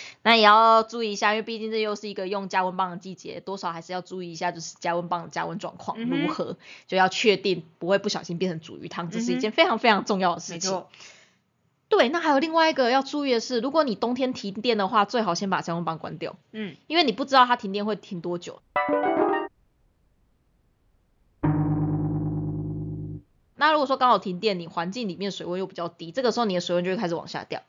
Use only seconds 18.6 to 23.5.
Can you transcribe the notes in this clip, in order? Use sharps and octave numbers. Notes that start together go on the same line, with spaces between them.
D5 F#5 B5 E6
D4 B4
E4 G4 F#5
D#4 F4 G4 G#4
G4 A#5
G#1 D3 D#3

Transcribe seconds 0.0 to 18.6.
那也要注意一下，因为毕竟这又是一个用加温棒的季节，多少还是要注意一下，就是加温棒的加温状况如何，就要确定不会不小心变成煮鱼汤，这是一件非常非常重要的事情。对，那还有另外一个要注意的是，如果你冬天停电的话，最好先把加温棒关掉。嗯，因为你不知道它停电会停多久。